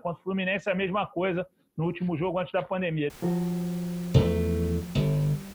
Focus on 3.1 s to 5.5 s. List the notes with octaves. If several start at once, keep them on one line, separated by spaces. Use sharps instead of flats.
F3 F#4
E2 A3
G1 G3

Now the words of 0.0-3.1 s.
Contra o Fluminense, a mesma coisa no último jogo antes da pandemia.